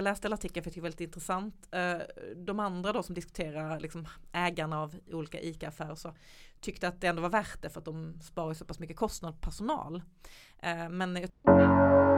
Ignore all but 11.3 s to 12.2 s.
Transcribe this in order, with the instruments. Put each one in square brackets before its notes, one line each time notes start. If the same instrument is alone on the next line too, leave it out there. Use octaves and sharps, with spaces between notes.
[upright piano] F#1 [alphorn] C#4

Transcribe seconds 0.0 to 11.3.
läste hela artikeln för jag tycker det var väldigt intressant. Ehm, de andra då som diskuterar liksom ägarna av olika ICA-affärer så tyckte att det ändå var värt det för att de sparar så pass mycket kostnad på personal. Ehm, men jag